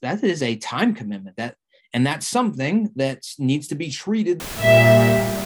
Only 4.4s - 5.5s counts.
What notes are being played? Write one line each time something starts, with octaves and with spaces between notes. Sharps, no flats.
A#2 G3 E5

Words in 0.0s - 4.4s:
that is a time commitment that and that's something that needs to be treated